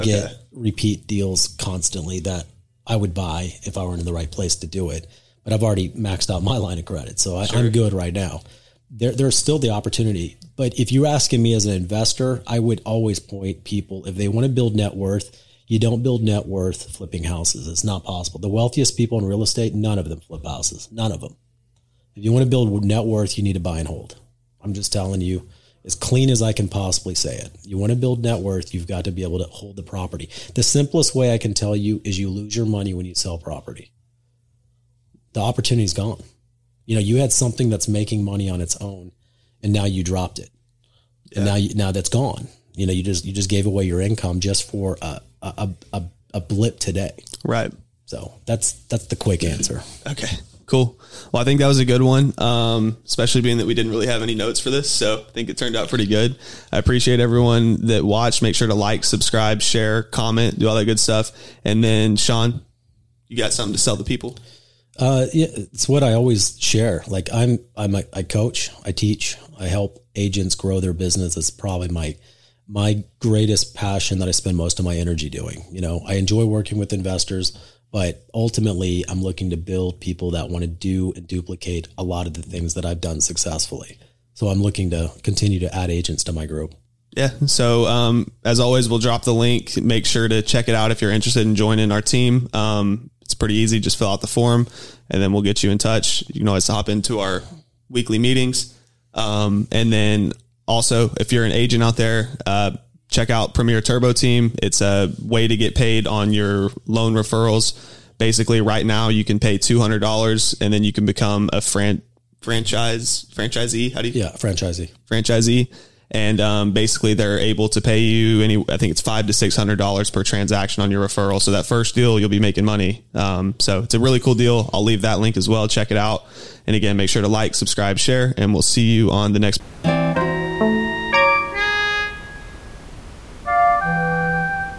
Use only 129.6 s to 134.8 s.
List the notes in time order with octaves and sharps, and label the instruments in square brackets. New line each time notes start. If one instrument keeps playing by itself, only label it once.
[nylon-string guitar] E3 C4 D5
[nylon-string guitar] E4 F#4 [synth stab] C5 [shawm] A#5
[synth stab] A3
[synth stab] C#5 A#5 G#6 [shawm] D6
[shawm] G#4
[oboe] D5 [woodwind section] F5
[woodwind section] E3 [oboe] G5